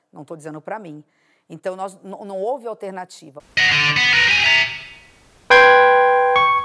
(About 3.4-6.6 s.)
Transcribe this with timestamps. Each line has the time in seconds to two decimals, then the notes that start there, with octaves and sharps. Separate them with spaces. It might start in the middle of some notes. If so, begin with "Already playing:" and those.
3.58 D#5 F#5
3.72 D3
3.97 B3
4.14 A#4 B4
4.28 G4 G#5
4.44 E5 A#5
5.50 B4 G5 C6 G#6
6.36 C#6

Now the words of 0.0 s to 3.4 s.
Não estou dizendo para mim. Então, nós, não, não houve alternativa.